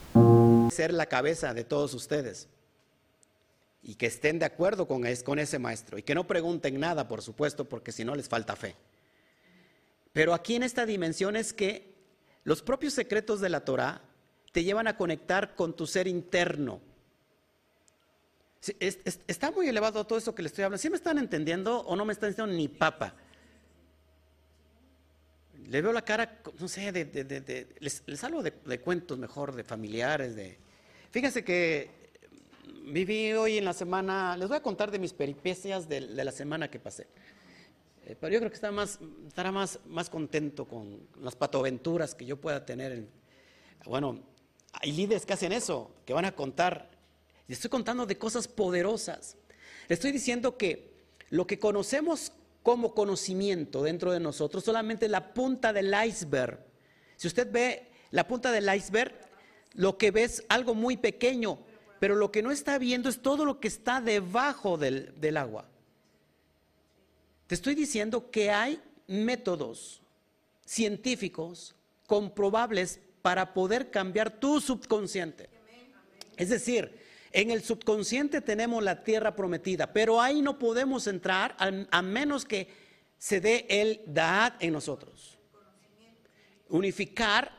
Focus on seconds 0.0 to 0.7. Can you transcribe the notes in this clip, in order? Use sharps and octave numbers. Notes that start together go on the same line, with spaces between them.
A#2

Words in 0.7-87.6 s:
ser la cabeza de todos ustedes. Y que estén de acuerdo con, ese maestro. Y que no pregunten nada, por supuesto, porque si no les falta fe. Pero aquí en esta dimensión es que los propios secretos de la Torah te llevan a conectar con tu ser interno, está muy elevado todo eso que le estoy hablando. ¿Sí me están entendiendo o no me están entendiendo ni papa? Le veo la cara, no sé, de, les, hablo de, cuentos mejor, de familiares, de... Fíjense que viví hoy en la semana, les voy a contar de mis peripecias de, la semana que pasé. Eh, pero yo creo que estará más, más contento con las patoaventuras que yo pueda tener. bueno, hay líderes que hacen eso, que van a contar le estoy contando de cosas poderosas. Estoy diciendo que lo que conocemos como conocimiento dentro de nosotros solamente es la punta del iceberg. Si usted ve la punta del iceberg, lo que ve es algo muy pequeño, pero lo que no está viendo es todo lo que está debajo del, del agua. Te estoy diciendo que hay métodos científicos comprobables para poder cambiar tu subconsciente. Es decir, en el subconsciente tenemos la tierra prometida, pero ahí no podemos entrar a, menos que se dé el Da'at en nosotros. Unificar